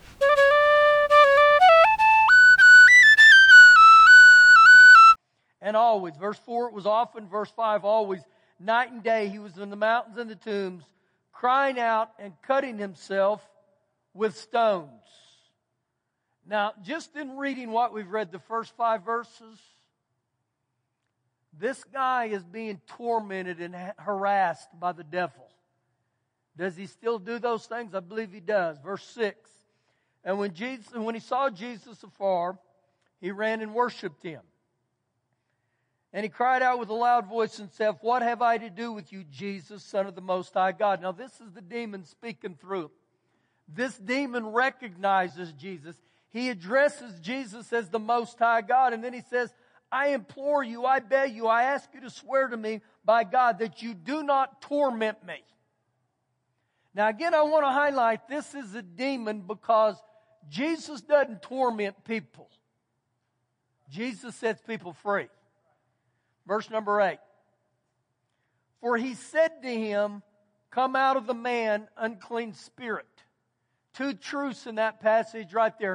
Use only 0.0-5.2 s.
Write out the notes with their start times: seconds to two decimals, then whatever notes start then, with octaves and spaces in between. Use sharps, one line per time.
0.21 C#5
0.29 D5
0.37 C#5
0.51 D5
1.10 D5
1.24 C#5
1.37 D5
1.60 F#5
1.69 E5
1.84 A5
1.98 A5
2.29 F#6
2.58 G6
2.61 F#6
2.88 B6
3.03 A6
3.17 A6
3.32 G6
3.47 G6
3.51 F#6
3.76 E6
4.07 F#6
4.56 E6
4.66 F#6
4.95 E6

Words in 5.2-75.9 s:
And always. Verse 4 it was often. Verse 5 always night and day he was in the mountains and the tombs, crying out and cutting himself with stones. Now, just in reading what we've read, the first five verses, this guy is being tormented and harassed by the devil. Does he still do those things? I believe he does. Verse 6. And when Jesus, when he saw Jesus afar, he ran and worshiped him. And he cried out with a loud voice and said, What have I to do with you, Jesus, Son of the Most High God? Now, this is the demon speaking through. This demon recognizes Jesus. He addresses Jesus as the Most High God. And then he says, I implore you, I beg you, I ask you to swear to me by God that you do not torment me. Now, again, I want to highlight this is a demon because Jesus doesn't torment people. Jesus sets people free. Verse number eight. For he said to him, Come out of the man, unclean spirit. Two truths in that passage right there.